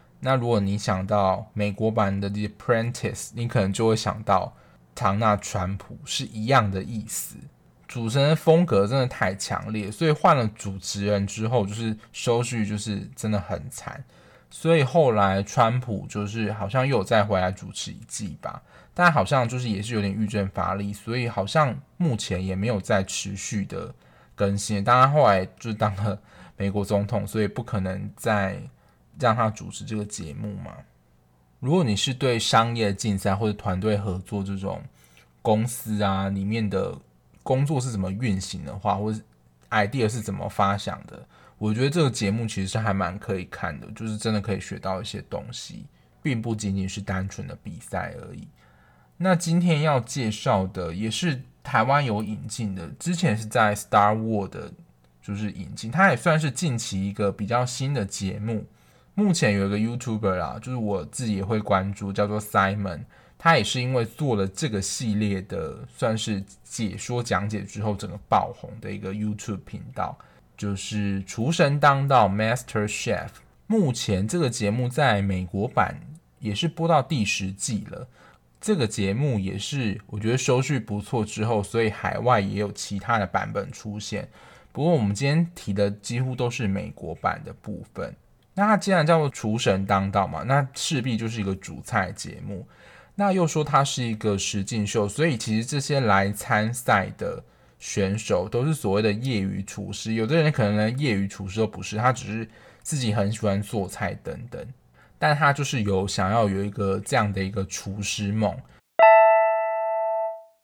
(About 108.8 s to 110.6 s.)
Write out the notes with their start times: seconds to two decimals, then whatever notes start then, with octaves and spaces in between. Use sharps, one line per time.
108.99 E5 A5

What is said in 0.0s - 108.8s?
那如果你想到美国版的 The Apprentice，你可能就会想到 唐纳川普，是一样的意思。主持人风格真的太强烈，所以换了主持人之后，就是收视就是真的很惨。所以后来川普就是好像又有再回来主持一季吧。但好像就是也是有点欲振乏力，所以好像目前也没有再持续的更新。当然后来就是当了美国总统，所以不可能再让他主持这个节目嘛。如果你是对商业竞赛或者团队合作这种公司啊里面的工作是怎么运行的话，或者 idea 是怎么发想的，我觉得这个节目其实是还蛮可以看的，就是真的可以学到一些东西。并不仅仅是单纯的比赛而已。那今天要介绍的也是台湾有引进的，之前是在 Star World 的，就是引进，它也算是近期一个比较新的节目。目前有一个 YouTuber 啊，就是我自己也会关注，叫做 Simon，他也是因为做了这个系列的，算是解说讲解之后，整个爆红的一个 YouTube 频道，就是厨神当道 Master Chef。目前这个节目在美国版也是播到第十季了，这个节目也是我觉得收视不错之后，所以海外也有其他的版本出现。不过我们今天提的几乎都是美国版的部分。那它既然叫做厨神当道嘛，那势必就是一个主菜节目。那又说它是一个实境秀，所以其实这些来参赛的选手都是所谓的业余厨师。有的人可能连业余厨师都不是，他只是自己很喜欢做菜等等。但他就是有想要有一个这样的一个厨师梦，